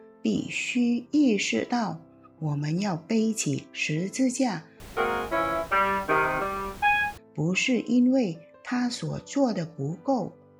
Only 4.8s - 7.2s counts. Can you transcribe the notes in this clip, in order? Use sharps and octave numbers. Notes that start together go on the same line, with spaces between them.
G#3 A#3 C4 F#4 G#4 A#4
E3 F3 C#4 E4
G3
C3 D#3
G3
G#5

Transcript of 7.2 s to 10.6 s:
不是因为他所做的不够，